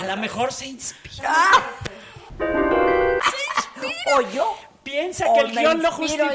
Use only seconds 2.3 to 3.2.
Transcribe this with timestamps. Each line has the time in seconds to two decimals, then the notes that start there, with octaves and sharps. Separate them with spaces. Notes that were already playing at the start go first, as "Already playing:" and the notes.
2.40 E4 F4 G#4 C5 D#5
2.53 C#4 D4 E4 F4 G4
2.71 F#4 G4 A#4 B4 F5 G5
2.87 G6 B6
3.01 B4